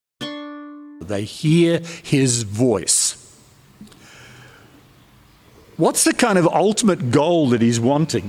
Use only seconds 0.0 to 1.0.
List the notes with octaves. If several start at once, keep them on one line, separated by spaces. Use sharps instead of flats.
D4 C6 C#6